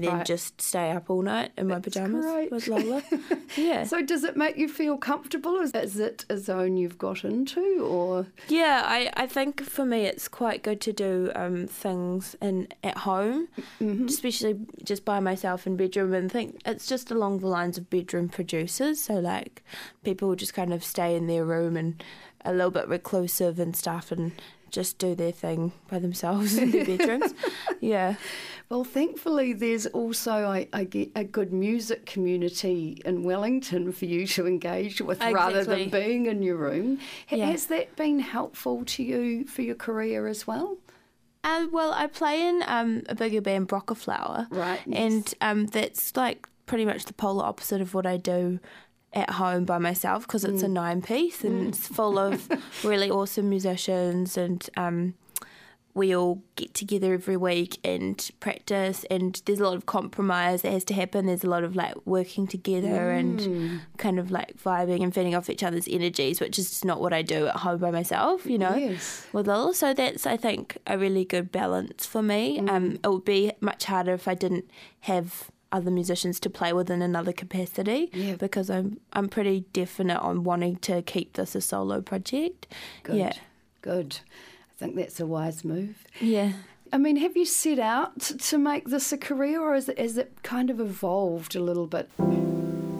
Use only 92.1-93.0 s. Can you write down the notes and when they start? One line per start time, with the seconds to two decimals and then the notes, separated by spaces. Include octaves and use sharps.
92.19 E3 G3 C4 F4